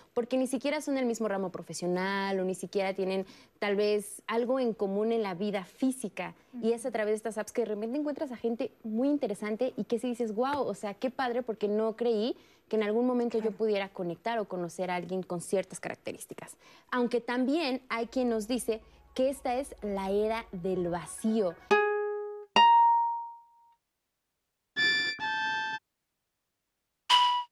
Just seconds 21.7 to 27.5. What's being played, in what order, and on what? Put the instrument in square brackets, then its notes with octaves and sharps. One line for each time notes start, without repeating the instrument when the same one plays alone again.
[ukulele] G#4
A#5
[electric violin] A6 D7
A5 G6
[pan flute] B5